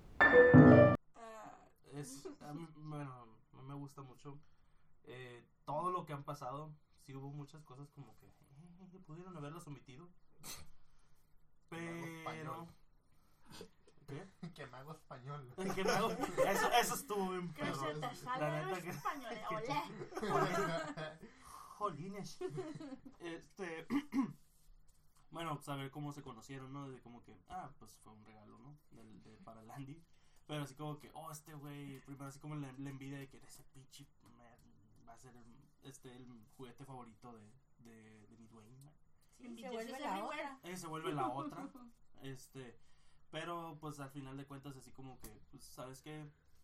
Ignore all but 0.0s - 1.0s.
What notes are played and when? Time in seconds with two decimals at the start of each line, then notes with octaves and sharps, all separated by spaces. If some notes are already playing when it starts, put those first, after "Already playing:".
0.21 A6
0.33 B4
0.54 B1
0.71 D5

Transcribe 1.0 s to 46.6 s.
Ah, Es, a mí, bueno, a mí me gusta mucho eh, todo lo que han pasado. Sí hubo muchas cosas como que eh, pudieron haberlas omitido. Pero... español. ¿Qué? que mago español. Que eso, eso estuvo bien perro. La neta que- español. Jolines. Este. bueno, saber cómo se conocieron, ¿no? De como que, ah, pues fue un regalo, ¿no? Del- de, para Landy. Pero así como que, oh, este güey, primero así como la, la envidia de que ese pinche me- va a ser este el juguete favorito de, de, de mi Dwayne. Sí, se vuelve la otra. Ella se vuelve la otra. Este, pero pues al final de cuentas así como que, pues, ¿sabes qué?